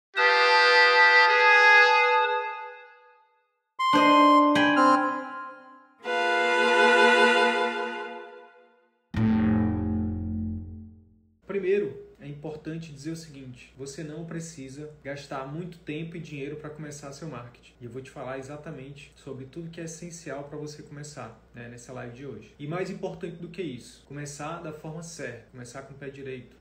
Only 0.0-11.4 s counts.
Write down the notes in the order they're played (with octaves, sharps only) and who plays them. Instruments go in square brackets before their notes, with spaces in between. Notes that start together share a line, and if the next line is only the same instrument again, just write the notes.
[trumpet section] F4 G4 [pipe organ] B4 A5 D#6
[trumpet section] G#4
[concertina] C6
[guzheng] D4 C5 D#5
G5 G#5 B5
[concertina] C4 F6
[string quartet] A#3 F4 G#4 B4 F5 A5
[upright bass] F1 A2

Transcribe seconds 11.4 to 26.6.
Primeiro, é importante dizer o seguinte: você não precisa gastar muito tempo e dinheiro para começar seu marketing. E eu vou te falar exatamente sobre tudo que é essencial para você começar né, nessa live de hoje. E mais importante do que isso, começar da forma certa, começar com o pé direito